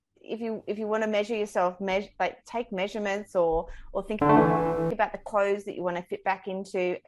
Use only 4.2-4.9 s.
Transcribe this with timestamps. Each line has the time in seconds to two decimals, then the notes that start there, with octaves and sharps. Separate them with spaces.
4.21 D3
4.29 A3
4.37 E3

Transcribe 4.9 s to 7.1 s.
about the clothes that you want to fit back into.